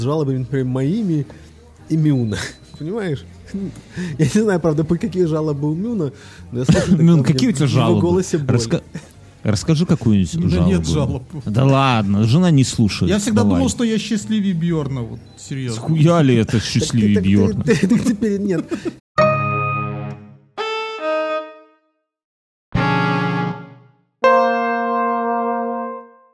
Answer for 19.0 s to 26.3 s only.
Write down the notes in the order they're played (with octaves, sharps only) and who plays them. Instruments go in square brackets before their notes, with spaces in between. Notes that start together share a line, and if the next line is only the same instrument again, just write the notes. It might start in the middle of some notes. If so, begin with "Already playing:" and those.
[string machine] G#2 [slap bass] C#3 [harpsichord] D#5 C#6 [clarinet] D#6
[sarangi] A4
D#4
[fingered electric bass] B2 D3 F3 [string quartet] C#4 D4 G#4
[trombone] A#3 [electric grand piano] C5